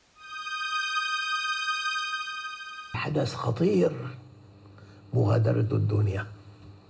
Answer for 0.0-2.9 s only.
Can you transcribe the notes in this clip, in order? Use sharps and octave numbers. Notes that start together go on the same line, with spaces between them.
D#6 G6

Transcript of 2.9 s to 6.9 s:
حدث خطير مغادرة الدنيا.